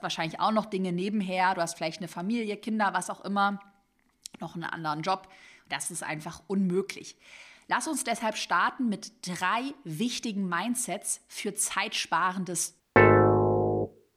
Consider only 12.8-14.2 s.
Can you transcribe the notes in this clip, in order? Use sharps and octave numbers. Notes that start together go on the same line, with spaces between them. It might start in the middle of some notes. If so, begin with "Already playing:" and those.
G#1 G#2 A3 A4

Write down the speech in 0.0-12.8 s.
wahrscheinlich auch noch Dinge nebenher, du hast vielleicht eine Familie, Kinder, was auch immer, noch einen anderen Job. Das ist einfach unmöglich. Lass uns deshalb starten mit drei wichtigen Mindsets für zeitsparendes